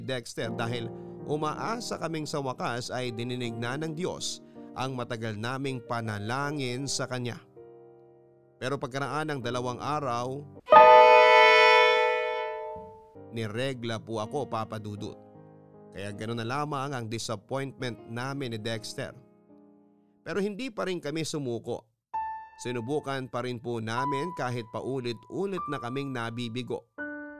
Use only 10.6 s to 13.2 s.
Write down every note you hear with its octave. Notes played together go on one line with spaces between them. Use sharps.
A4 B4 D#5 A5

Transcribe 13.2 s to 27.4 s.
niregla po ako papadudot. Kaya ganoon na lamang ang disappointment namin ni Dexter. Pero hindi pa rin kami sumuko. Sinubukan pa rin po namin kahit paulit-ulit na kaming nabibigo.